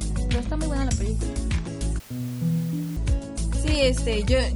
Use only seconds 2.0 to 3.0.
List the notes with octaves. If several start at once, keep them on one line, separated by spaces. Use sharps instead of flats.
B2
E3
D4